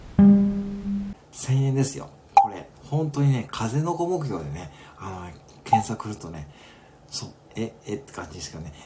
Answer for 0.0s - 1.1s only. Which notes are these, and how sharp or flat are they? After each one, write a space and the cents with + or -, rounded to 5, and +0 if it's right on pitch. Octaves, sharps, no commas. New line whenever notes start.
G3 +35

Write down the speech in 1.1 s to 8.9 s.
1000円ですよ。これ、本当にね、風の子目標でね、あの、検索するとね、そう、え、えって感じですけどね。